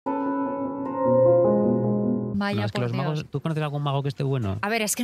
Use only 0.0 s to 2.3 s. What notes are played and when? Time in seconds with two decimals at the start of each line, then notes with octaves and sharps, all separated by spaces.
0.06 C#4 A4 B4
0.26 C#4
0.46 C#4
0.65 C#4
0.85 C#4 A#4 C5
1.05 B2
1.25 F4
1.44 G#3
1.64 B2
1.84 G#3
2.04 B2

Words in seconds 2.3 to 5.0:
Vaya, No, es que los magos. ¿Tú conoces algún mago que esté bueno? A ver, es que